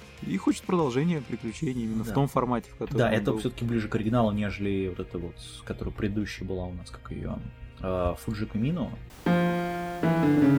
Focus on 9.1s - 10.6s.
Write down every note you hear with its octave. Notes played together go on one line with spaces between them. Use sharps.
F3
E3
D3
D3
C#3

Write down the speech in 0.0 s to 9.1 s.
и хочет продолжения приключений именно да. в том формате, в котором. Да, это был. все-таки ближе к оригиналу, нежели вот это вот, которая предыдущая была у нас, как ее э, Фуджико Мино,